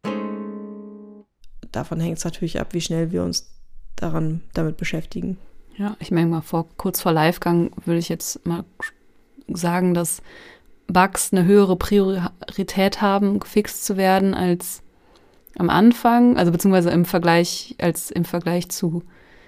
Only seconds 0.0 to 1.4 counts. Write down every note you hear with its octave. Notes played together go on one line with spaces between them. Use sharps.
G#3 A3 C#4 D#4 C5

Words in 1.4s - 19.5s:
Davon hängt es natürlich ab, wie schnell wir uns daran damit beschäftigen. Ja, ich meine mal vor kurz vor Livegang würde ich jetzt mal sagen, dass Bugs eine höhere Priorität haben, gefixt zu werden als am Anfang, also beziehungsweise im Vergleich als im Vergleich zu